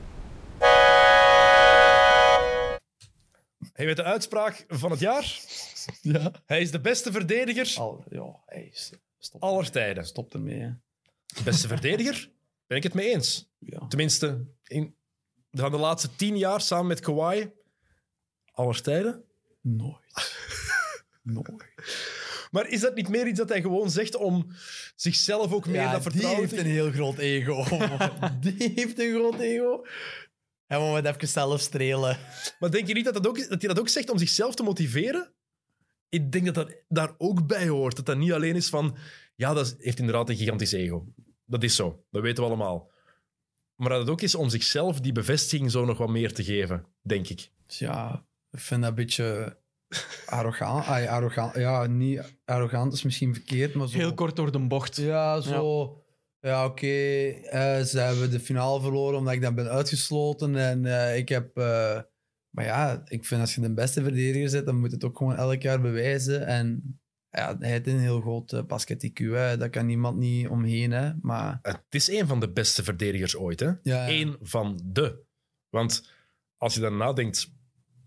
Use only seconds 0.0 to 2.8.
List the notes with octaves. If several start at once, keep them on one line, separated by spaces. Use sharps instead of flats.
B4 C#5 D#5 F#5 G#5